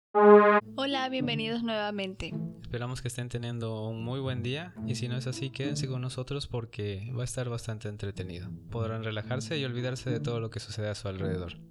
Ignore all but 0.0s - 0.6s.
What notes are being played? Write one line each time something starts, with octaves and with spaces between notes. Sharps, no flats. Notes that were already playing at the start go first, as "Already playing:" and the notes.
G#3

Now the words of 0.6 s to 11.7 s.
Hola, bienvenidos nuevamente. Esperamos que estén teniendo un muy buen día y si no es así, quédense con nosotros porque va a estar bastante entretenido. Podrán relajarse y olvidarse de todo lo que sucede a su alrededor.